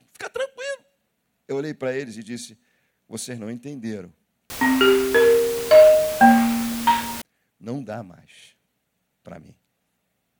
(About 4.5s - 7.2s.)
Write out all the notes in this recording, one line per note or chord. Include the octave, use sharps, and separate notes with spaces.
C4
G4
A#4
D#5
A#3
A#5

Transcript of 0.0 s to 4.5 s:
Fica tranquilo. Eu olhei para eles e disse: Vocês não entenderam.